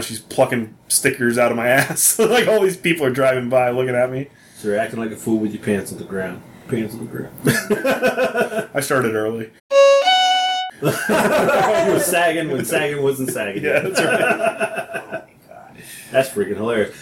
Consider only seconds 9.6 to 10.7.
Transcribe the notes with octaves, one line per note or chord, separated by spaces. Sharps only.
C#5
F#5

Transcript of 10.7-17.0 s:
you were sagging when sagging wasn't sagging. Yeah, that's right. Oh, that's freaking hilarious.